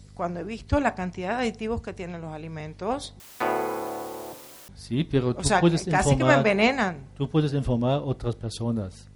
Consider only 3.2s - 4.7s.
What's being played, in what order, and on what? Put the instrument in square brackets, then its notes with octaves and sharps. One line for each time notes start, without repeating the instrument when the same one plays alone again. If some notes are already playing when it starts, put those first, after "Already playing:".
[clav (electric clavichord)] D2 A2 B3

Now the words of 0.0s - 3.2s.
cuando he visto la cantidad de aditivos que tienen los alimentos,